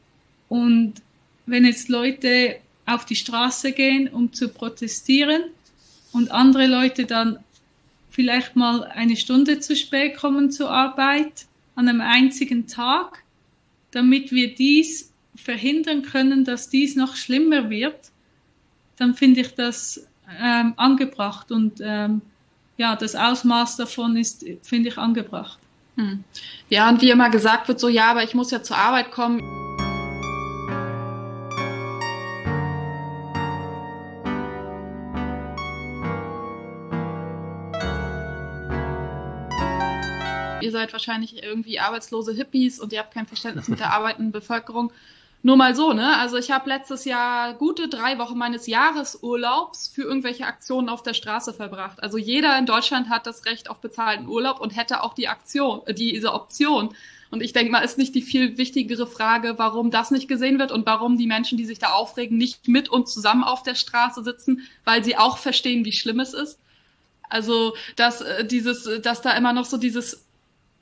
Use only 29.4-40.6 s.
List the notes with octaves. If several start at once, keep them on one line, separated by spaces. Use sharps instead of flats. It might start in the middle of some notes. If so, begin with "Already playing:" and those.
Already playing: C#2 C#3 G3 C#6
C#2 C#3 G3 C#6
D6
A#2 G3 C#4
D6
A#2 G3 C#4 C#6
A#5
F#2 D3 A#3
F#2 D3 A#3 A#5
D2 D3 G3 B3
D2 D3 G3 B3
C#6
G2 E3 A#3
G2 E3 A#3
E5
D2 C#3 F#3 A#3 E4 F#5
D2 C#3 F#3 A#3 E4
B5
C#2 C#3 F#3 C#4 E4 A#5
G5
G5
E5
F#5